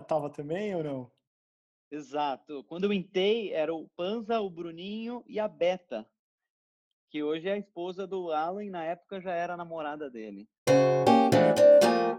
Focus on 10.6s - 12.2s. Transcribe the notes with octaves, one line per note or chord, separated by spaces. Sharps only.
F#2 C#3 F#4 C5
A#3 C#4 G4
E3 F3 G#3 A3 D4 F#4
C4 D4
F3 A3 A#3 G4 A#4 G#5